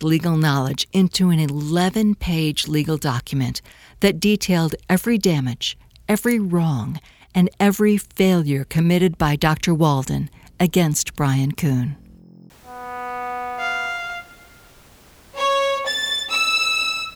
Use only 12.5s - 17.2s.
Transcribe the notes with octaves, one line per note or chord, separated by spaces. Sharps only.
B3
F5
C#5
A6
E6